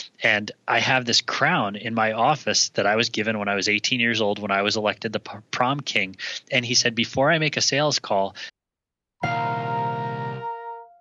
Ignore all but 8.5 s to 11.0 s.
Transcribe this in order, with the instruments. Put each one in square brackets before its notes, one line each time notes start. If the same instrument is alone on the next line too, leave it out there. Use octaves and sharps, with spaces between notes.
[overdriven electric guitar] C2 [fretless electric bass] A#2 D#3 [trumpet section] A#4 A#5 [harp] F5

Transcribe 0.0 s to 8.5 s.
and I have this crown in my office that I was given when I was 18 years old when I was elected the prom king. And he said before I make a sales call,